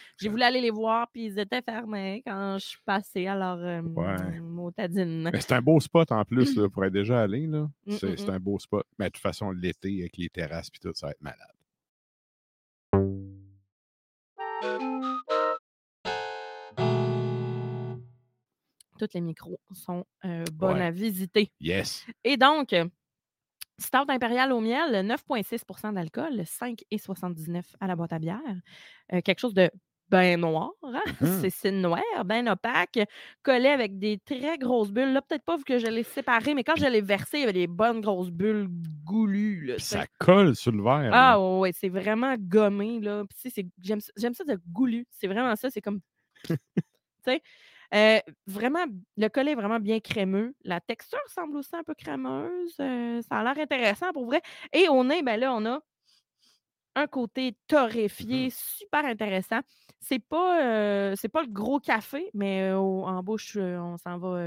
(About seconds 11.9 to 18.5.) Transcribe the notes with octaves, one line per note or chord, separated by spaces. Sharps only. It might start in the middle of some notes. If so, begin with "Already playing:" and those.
G2
G4 A4 G5 A#5
G#3 F#4 B4
C4 G#5
D#6
D#4 A#4 C5 D#5 A#5 E6
D#4 A4 C5 F#5 G#5
B2 D#3 E3 G#3 A3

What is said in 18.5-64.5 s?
Tous les micros sont euh, bonnes Ouais. à visiter. Yes. Et donc, Stout impérial au miel, 9,6% d'alcool, 5,79 à la boîte à bière. Euh, quelque chose de bien noir, hein? Mhm. c'est noir, bien opaque, collé avec des très grosses bulles. Là, peut-être pas vu que je l'ai séparé, mais quand je l'ai versé, il y avait des bonnes grosses bulles goulues. là, ça colle sur le verre. Ah ouais, ouais, c'est vraiment gommé. Là. J'aime ça de goulu. C'est vraiment ça. C'est comme. tu sais. Euh, vraiment, le collet est vraiment bien crémeux. La texture semble aussi un peu crémeuse. euh, ça a l'air intéressant pour vrai. Et au nez, ben là, on a un côté torréfié, super intéressant. C'est pas, euh, c'est pas le gros café, mais au- en bouche, on s'en va